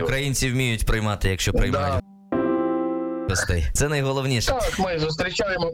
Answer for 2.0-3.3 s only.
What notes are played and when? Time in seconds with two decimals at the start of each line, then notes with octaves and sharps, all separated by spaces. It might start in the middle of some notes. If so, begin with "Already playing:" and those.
Already playing: G3
2.32 F3 C4 E4 G4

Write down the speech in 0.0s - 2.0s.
Українці вміють приймати, якщо приймають да.